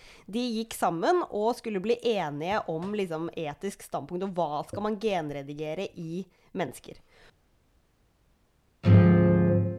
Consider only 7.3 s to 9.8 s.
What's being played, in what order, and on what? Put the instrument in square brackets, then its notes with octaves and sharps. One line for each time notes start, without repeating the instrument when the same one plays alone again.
[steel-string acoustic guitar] D2 G#2 F3 C4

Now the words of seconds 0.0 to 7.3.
de gikk sammen og skulle bli enige om liksom, etisk standpunkt og hva skal man genredigere i mennesker.